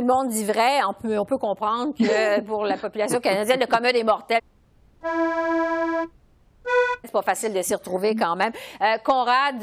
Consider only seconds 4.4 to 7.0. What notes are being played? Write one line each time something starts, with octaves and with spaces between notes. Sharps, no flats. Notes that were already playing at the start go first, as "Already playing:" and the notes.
E4
B4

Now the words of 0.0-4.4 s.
le monde dit vrai. On peut, on peut comprendre que pour la population canadienne, le commun des mortels,